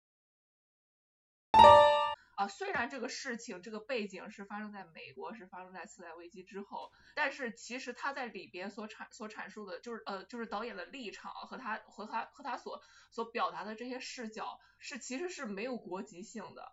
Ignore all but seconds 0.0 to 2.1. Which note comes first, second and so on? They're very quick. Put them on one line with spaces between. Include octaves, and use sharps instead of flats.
A5 A#5 D5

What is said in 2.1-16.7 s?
啊，虽然这个事情这个背景是发生在美国，是发生在次贷危机之后，但是其实他在里边所阐所阐述的，就是呃，就是导演的立场和他和他和他所所表达的这些视角，是其实是没有国籍性的。